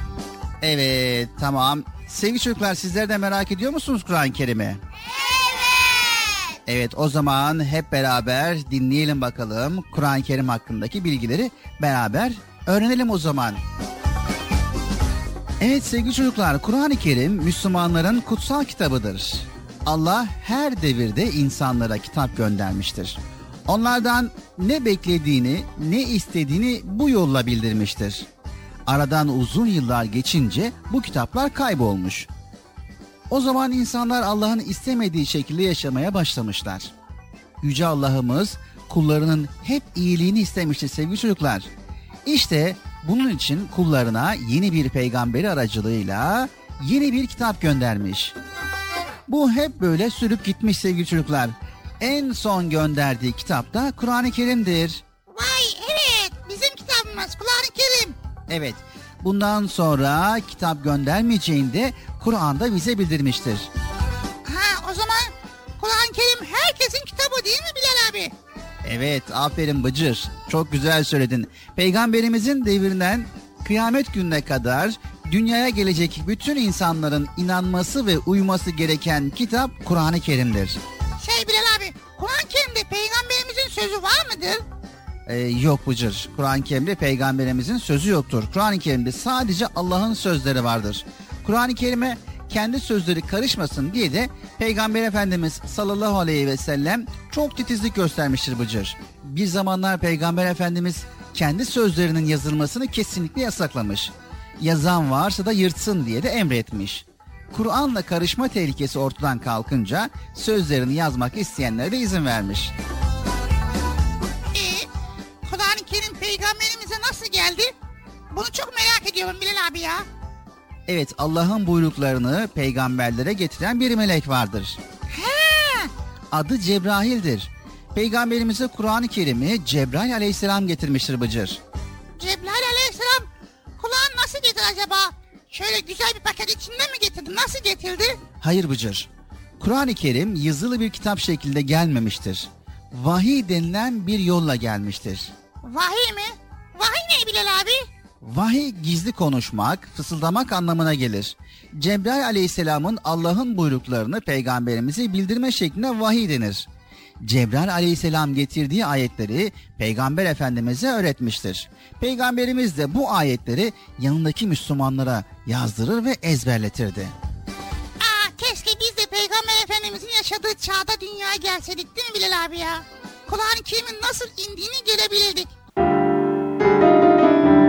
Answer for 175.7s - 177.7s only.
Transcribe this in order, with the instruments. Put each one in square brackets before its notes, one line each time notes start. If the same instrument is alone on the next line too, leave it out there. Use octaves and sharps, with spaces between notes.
[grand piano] D2 D3 G3 [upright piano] F4 G4
[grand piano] D2 D3 G3 [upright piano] F#4 G#4
[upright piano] D#4 F4
D#4 F4
D#4
D4 E4
[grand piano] F#2 D3 G3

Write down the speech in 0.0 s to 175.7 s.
Evet tamam. Sevgili çocuklar sizler de merak ediyor musunuz Kur'an-ı Kerim'i? Evet. Evet o zaman hep beraber dinleyelim bakalım Kur'an-ı Kerim hakkındaki bilgileri beraber öğrenelim o zaman. Evet sevgili çocuklar Kur'an-ı Kerim Müslümanların kutsal kitabıdır. Allah her devirde insanlara kitap göndermiştir. Onlardan ne beklediğini, ne istediğini bu yolla bildirmiştir. Aradan uzun yıllar geçince bu kitaplar kaybolmuş. O zaman insanlar Allah'ın istemediği şekilde yaşamaya başlamışlar. Yüce Allah'ımız kullarının hep iyiliğini istemiştir sevgili çocuklar. İşte bunun için kullarına yeni bir peygamberi aracılığıyla yeni bir kitap göndermiş. Bu hep böyle sürüp gitmiş sevgili çocuklar. En son gönderdiği kitap da Kur'an-ı Kerim'dir. Vay evet bizim kitabımız Kur'an-ı Kerim. Evet, bundan sonra kitap göndermeyeceğini de Kur'an'da bize bildirmiştir. Ha o zaman Kur'an-ı Kerim herkesin kitabı değil mi Bilal abi? Evet, aferin Bıcır. Çok güzel söyledin. Peygamberimizin devrinden kıyamet gününe kadar dünyaya gelecek bütün insanların inanması ve uyması gereken kitap Kur'an-ı Kerim'dir. Şey Kur'an-ı Kerim'de peygamberimizin sözü var mıdır? Ee, yok Bıcır. Kur'an-ı Kerim'de peygamberimizin sözü yoktur. Kur'an-ı Kerim'de sadece Allah'ın sözleri vardır. Kur'an-ı Kerim'e kendi sözleri karışmasın diye de Peygamber Efendimiz sallallahu aleyhi ve sellem çok titizlik göstermiştir Bıcır. Bir zamanlar Peygamber Efendimiz kendi sözlerinin yazılmasını kesinlikle yasaklamış. Yazan varsa da yırtsın diye de emretmiş. Kur'an'la karışma tehlikesi ortadan kalkınca sözlerini yazmak isteyenlere de izin vermiş. Ee, Kur'an-ı Kerim peygamberimize nasıl geldi? Bunu çok merak ediyorum Bilal abi ya. Evet Allah'ın buyruklarını peygamberlere getiren bir melek vardır. He, Adı Cebrail'dir. Peygamberimize Kur'an-ı Kerim'i Cebrail aleyhisselam getirmiştir Bıcır. Cebrail aleyhisselam Kur'an nasıl getirdi acaba? Şöyle güzel bir paket içinde mi getirdi? Nasıl getirdi? Hayır Bıcır. Kur'an-ı Kerim yazılı bir kitap şeklinde gelmemiştir. Vahiy denilen bir yolla gelmiştir. Vahiy mi? Vahiy ne Bilal abi? Vahiy gizli konuşmak, fısıldamak anlamına gelir. Cebrail aleyhisselamın Allah'ın buyruklarını peygamberimize bildirme şekline vahiy denir. Cebrail aleyhisselam getirdiği ayetleri peygamber efendimize öğretmiştir. Peygamberimiz de bu ayetleri yanındaki Müslümanlara yazdırır ve ezberletirdi. Aa keşke biz de peygamber efendimizin yaşadığı çağda dünyaya gelseydik değil mi Bilal abi ya? Kur'an-ı Kerim'in nasıl indiğini görebilirdik.